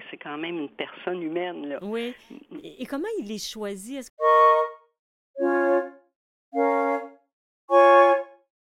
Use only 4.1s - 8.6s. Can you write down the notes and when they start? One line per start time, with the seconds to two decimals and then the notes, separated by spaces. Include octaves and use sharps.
4.20 A#4 D#5 C#6
5.36 C#4 F4 C#5
6.54 C#4 A#4 F5
7.70 F4 C#5 G#5 C#6